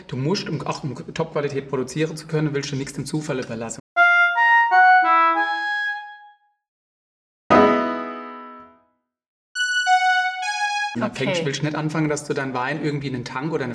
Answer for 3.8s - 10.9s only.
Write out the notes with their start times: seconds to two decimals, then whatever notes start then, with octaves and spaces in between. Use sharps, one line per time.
3.97 F5
4.36 A#5
4.72 F#5
5.04 E4
5.36 G#5
7.50 B3 D#4 E4 F#4 G#4 B4
9.55 F#6
9.86 F#5
10.42 G#5